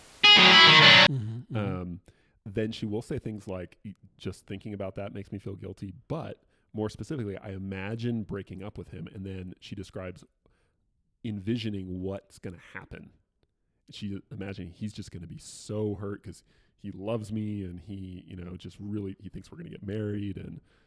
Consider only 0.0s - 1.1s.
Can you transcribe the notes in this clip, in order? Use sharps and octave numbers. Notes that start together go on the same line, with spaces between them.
G#4
A2 F#3
E4
D#3
F#3 D4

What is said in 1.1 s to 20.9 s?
Mm-hmm, Um, then she will say things like, "E, just thinking about that makes me feel guilty. But more specifically, I imagine breaking up with him. And then she describes envisioning what's going to happen. She imagining he's just going to be so hurt because he loves me and he, you know, just really, he thinks we're going to get married. And